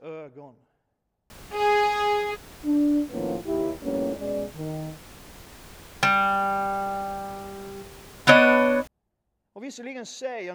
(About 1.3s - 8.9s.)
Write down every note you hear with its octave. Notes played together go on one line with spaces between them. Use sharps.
G#4
D4
A2 D#3 F3 A#3 B3 C#4
D#2 E4 G4
F2 A2 G3 A#3 B3 C#4
B2 G#3 C#4 D5
D#3
G3
B3 D4 C#5 D#5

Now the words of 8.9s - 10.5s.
Och visserligen säger